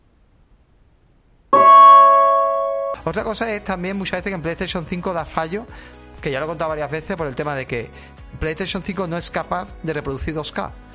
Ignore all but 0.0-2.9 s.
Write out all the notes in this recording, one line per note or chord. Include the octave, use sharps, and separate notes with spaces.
C#5 E5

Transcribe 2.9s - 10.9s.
Otra cosa es también muchas veces que en PlayStation 5 da fallo, que ya lo he contado varias veces por el tema de que PlayStation 5 no es capaz de reproducir 2K,